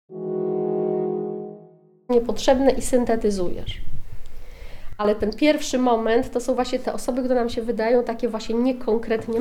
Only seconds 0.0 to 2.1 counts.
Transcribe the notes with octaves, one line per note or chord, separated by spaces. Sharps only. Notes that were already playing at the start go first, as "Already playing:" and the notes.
D#3 E3 G#3 F#4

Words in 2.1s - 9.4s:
niepotrzebne i syntetyzujesz. Ale ten pierwszy moment to są właśnie te osoby, które nam się wydają takie właśnie niekonkretnie